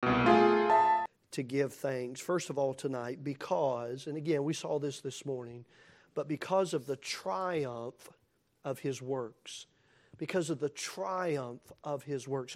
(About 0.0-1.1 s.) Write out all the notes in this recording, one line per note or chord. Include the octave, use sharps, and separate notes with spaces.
C2 B2
A3 F4 G#4
E5 A5